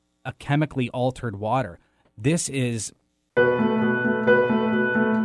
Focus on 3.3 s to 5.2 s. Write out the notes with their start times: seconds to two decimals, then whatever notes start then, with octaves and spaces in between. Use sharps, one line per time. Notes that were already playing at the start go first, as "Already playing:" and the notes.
3.37 B2 B4
3.59 A3
3.82 B2
4.04 A3
4.26 B2 B4
4.49 A3
4.72 B2
4.95 A3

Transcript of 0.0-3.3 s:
a chemically altered water. This is